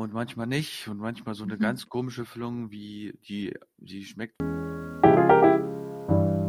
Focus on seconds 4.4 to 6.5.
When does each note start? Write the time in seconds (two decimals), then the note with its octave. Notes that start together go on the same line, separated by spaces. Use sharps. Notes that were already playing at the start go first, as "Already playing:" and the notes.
Already playing: E2 E3 G#3 C#4
5.03 C#3 F3 G#3 E4 G4
5.17 F4 G#4
5.29 G4 A#4
5.42 E4 G4
6.08 G2 E3 G3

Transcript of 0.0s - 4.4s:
und manchmal nicht. Und manchmal so eine Mhm. ganz komische Füllung, wie die, die schmeckt